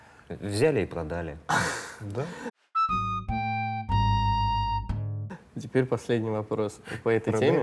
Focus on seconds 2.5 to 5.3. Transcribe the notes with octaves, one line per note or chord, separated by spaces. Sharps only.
E6
G#1 F#3 D#6
A2 G5
G#1 G2 A#5
G#2 D3